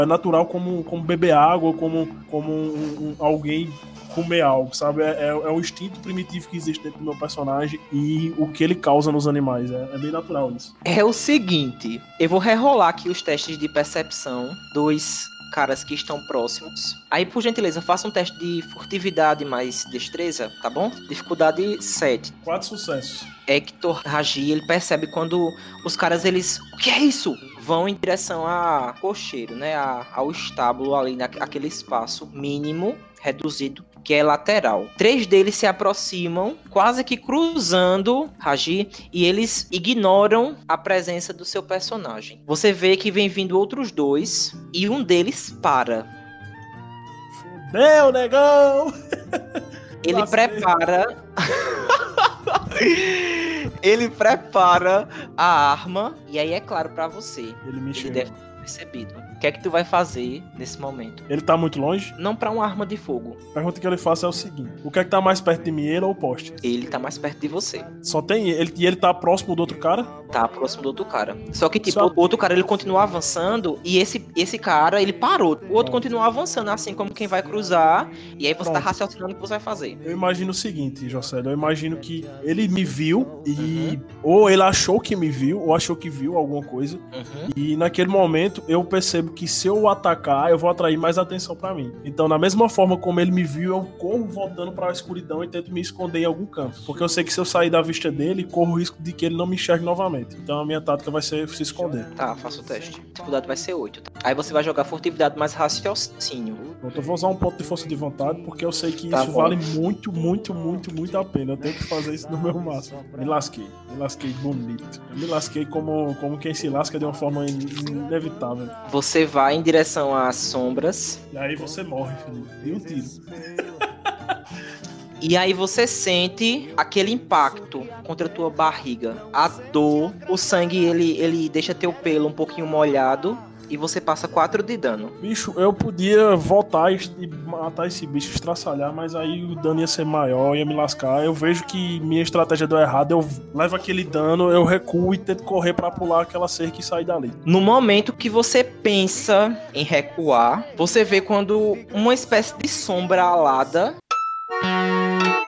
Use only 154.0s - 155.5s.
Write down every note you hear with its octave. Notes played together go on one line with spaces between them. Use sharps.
E6
F#4 A#4 F6
F#3
E4 A4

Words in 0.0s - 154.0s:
É natural como, como beber água, como, como um- um- alguém comer algo, sabe? É, é, é o instinto primitivo que existe dentro do meu personagem e o que ele causa nos animais. É, é bem natural isso. É o seguinte, eu vou rerolar aqui os testes de percepção dos caras que estão próximos. Aí, por gentileza, faça um teste de furtividade mais destreza, tá bom? Dificuldade 7. Quatro sucessos. Hector Raji, ele percebe quando os caras, eles... O que é isso? Vão em direção a cocheiro, né? A- ao estábulo ali, naquele espaço mínimo, reduzido, que é lateral. Três deles se aproximam, quase que cruzando Raji, e eles ignoram a presença do seu personagem. Você vê que vem vindo outros dois, e um deles para. Fudeu, negão! Ele prepara. Ele prepara a arma, e aí é claro pra você. Ele me Ele deve ter percebido. O que é que tu vai fazer nesse momento? Ele tá muito longe? Não pra uma arma de fogo. A pergunta que eu lhe faço é o seguinte: o que é que tá mais perto de mim, ele ou o poste? Ele tá mais perto de você. Só tem ele. E ele tá próximo do outro cara? Tá próximo do outro cara. Só que, tipo, Só- o outro cara ele continua avançando e esse, esse cara ele parou. O outro continua avançando, assim como quem vai cruzar. E aí você tá Pronto. raciocinando o que você vai fazer. Eu imagino o seguinte, José. Eu imagino que ele me viu e. Ou ele achou que me viu, ou achou que viu alguma coisa. Uhum. E naquele momento eu percebo que se eu atacar, eu vou atrair mais atenção pra mim. Então, da mesma forma como ele me viu, eu corro voltando pra escuridão e tento me esconder em algum canto. Porque eu sei que se eu sair da vista dele, corro o risco de que ele não me enxergue novamente. Então a minha tática vai ser se esconder. Tá, faça o teste. Dificuldade vai ser 8. Tá? Aí você vai jogar furtividade mais raciocínio. Então, eu vou usar um ponto de força de vontade, porque eu sei que Tá isso bom. vale muito, muito, muito, muito a pena. Eu tenho que fazer isso no meu máximo. Me lasquei. Me lasquei bonito. Eu me lasquei como, como quem se lasca de uma forma in- inevitável. Você vai em direção às sombras. E aí você morre, Felipe. E um tiro. E aí você sente aquele impacto contra a tua barriga. A dor, o sangue ele, ele deixa teu pelo um pouquinho molhado. E você passa 4 de dano. Bicho, eu podia voltar e matar esse bicho, estraçalhar, mas aí o dano ia ser maior, ia me lascar. Eu vejo que minha estratégia deu errado, eu levo aquele dano, eu recuo e tento correr pra pular aquela cerca e sair dali. No momento que você pensa em recuar, você vê quando uma espécie de sombra alada